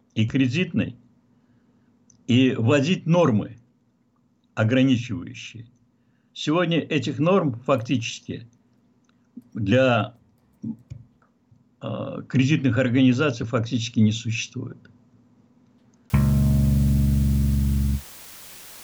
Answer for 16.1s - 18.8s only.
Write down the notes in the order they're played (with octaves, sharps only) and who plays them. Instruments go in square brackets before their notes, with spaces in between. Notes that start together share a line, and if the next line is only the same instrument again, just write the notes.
[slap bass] C#2 A#2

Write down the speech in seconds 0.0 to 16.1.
и кредитной и вводить нормы ограничивающие. Сегодня этих норм фактически для э, кредитных организаций фактически не существует.